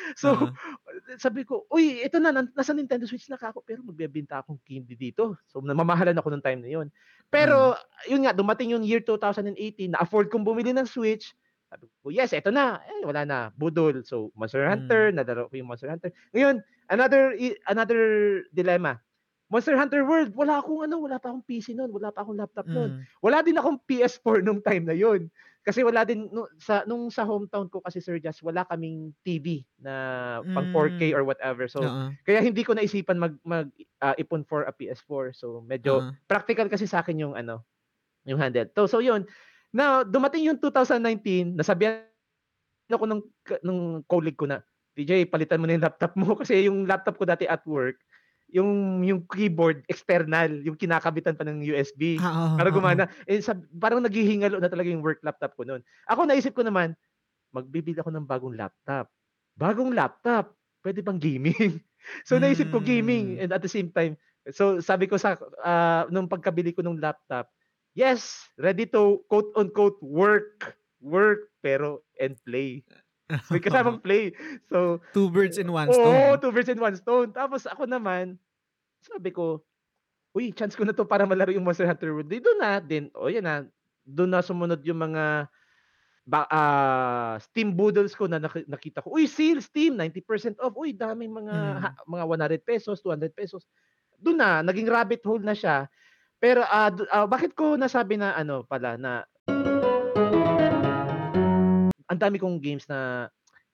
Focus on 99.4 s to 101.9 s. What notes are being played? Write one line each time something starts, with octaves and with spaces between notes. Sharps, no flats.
C#4 C#5
C#4 C#5
B3 B4
G#3 G#4
E3 E4
E3 E4
D#3 D#4
C#3 C#4
C#3 C#4
D#3
F#2 F#3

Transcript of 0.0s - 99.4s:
So, Ah. sabi ko, uy, ito na, nasa Nintendo Switch na ako, pero magbebenta akong candy dito. So, namamahalan ako nung time na yun. Pero, yun nga, dumating yung year 2018, na-afford kong bumili ng Switch. Sabi ko, yes, ito na. Eh, wala na. Budol. So, Monster Hunter, nadaro ko yung Monster Hunter. Ngayon, another another dilemma. Monster Hunter World, wala akong ano, wala pa akong PC noon, wala pa akong laptop noon. Mm. Wala din akong PS4 nung time na yun. Kasi wala din no, sa nung sa hometown ko kasi Sir Just, wala kaming TV na pang Mm. 4K or whatever. So Oo. kaya hindi ko naisipan mag mag ah, ipon for a PS4. So medyo Oo. practical kasi sa akin yung ano, yung handheld. So so yun. Now, dumating yung 2019, nasabihan ako ng ng colleague ko na, DJ, palitan mo na yung laptop mo kasi yung laptop ko dati at work, yung yung keyboard external, yung kinakabitan pa ng USB. Ah, oo, Para gumana. Eh, sab- parang naghihingalo na talaga yung work laptop ko noon. Ako naisip ko naman, magbibili ako ng bagong laptop. Bagong laptop, pwede bang gaming? so naisip ko gaming Hmm. and at the same time, so sabi ko sa ah, nung pagkabili ko ng laptop, yes, ready to quote unquote work, work pero and play. May kasamang play. So Two birds in one Oo, stone. two birds in one stone. Tapos ako naman, sabi ko, uy, chance ko na to para malaro yung Monster Hunter World. Di doon na, din, o yan na, doon na sumunod yung mga ba, ah, Steam Boodles ko na nak- nakita ko. Uy, sale Steam, 90% off. Uy, daming mga Mm. ha- mga 100 pesos, 200 pesos. Doon na, naging rabbit hole na siya. Pero do- ah, bakit ko nasabi na ano pala na